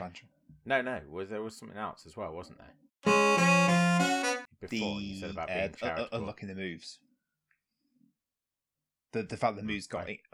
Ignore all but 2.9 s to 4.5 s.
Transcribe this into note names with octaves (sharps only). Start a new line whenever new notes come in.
G#3 C#4
F3 C#4
F3 F4
C#4 F#4
B3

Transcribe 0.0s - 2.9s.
Banjo. No, no. Was there was something else as well, wasn't there?